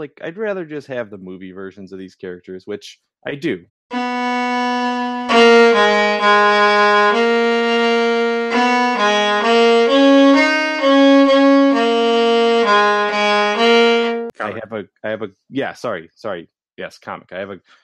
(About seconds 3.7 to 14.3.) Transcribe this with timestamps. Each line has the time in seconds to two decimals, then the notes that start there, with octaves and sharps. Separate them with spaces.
3.91 B3
5.29 A#3
5.75 G#3
6.20 G#3
7.13 A#3
8.51 B3
8.97 G#3
9.42 A#3
9.88 C#4
10.35 D#4
10.81 C#4
11.26 C#4
11.73 A#3
12.65 G#3
13.10 G#3
13.56 A#3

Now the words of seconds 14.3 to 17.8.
Comic. I have a, I have a, yeah. Sorry, sorry. Yes, comic. I have a